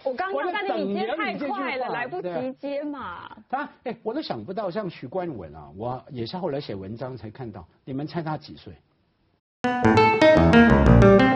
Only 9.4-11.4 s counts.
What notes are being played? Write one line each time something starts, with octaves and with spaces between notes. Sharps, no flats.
B3
A2
A4
D#4
E2
A#3
C#2
A#1
G3
C4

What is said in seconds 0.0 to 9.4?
我刚刚看你接太快了，来不及接嘛。他哎，我都想不到，像许冠文啊，我也是后来写文章才看到。你们猜他几岁？